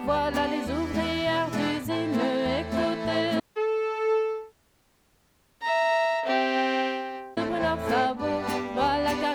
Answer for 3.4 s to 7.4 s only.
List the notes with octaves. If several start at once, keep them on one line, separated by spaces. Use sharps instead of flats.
A4
E5 A#5
C4 G4